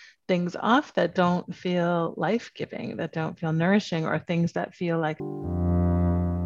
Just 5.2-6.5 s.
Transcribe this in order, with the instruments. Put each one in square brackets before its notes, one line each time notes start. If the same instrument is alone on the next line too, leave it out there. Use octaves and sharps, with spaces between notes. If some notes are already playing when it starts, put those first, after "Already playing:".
Already playing: [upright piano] D3 G3 F4
[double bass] F2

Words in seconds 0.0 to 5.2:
things off that don't feel life-giving that don't feel nourishing or things that feel like